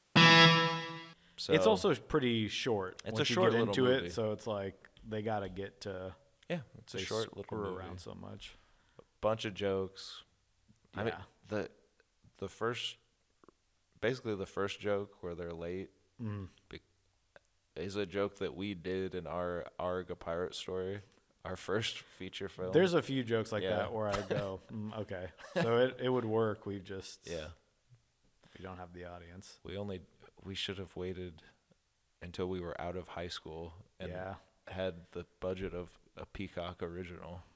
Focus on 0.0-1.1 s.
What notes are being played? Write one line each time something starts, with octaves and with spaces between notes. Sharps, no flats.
E3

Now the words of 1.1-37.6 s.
So It's also pretty short. It's a once you short get little into movie. it, so it's like they got to get to yeah, it's a short little movie. around so much. A bunch of jokes. I mean, Yeah. the the first, basically the first joke where they're late, Mm. be, is a joke that we did in our Arg a pirate story. Our first feature film. There's a few jokes like Yeah. that where I go, mm, okay, so it, it would work. We just yeah. we don't have the audience. We only we should have waited until we were out of high school and Yeah. had the budget of a Peacock original.